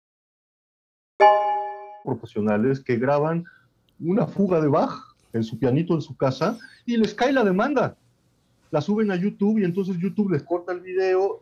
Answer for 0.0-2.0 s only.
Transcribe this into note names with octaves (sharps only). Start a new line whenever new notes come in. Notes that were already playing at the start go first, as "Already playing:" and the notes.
G4 D#5 G#5 C6